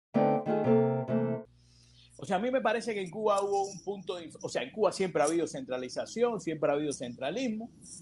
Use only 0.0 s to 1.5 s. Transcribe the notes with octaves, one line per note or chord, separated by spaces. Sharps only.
D3 A3 B3 C4 D#4
D#3 A3 F4 G#4
C3 A#3 A4
C3 E3 A3 A#3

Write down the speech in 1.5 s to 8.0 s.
O sea, a mí me parece que en Cuba hubo un punto de... O sea, en Cuba siempre ha habido centralización, siempre ha habido centralismo